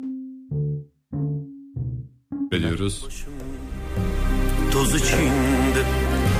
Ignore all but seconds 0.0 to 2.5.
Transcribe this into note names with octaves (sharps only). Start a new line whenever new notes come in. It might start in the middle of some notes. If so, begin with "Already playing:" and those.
Already playing: C4
D2 D3
D2 D3 C#4
C#2 B2
C#4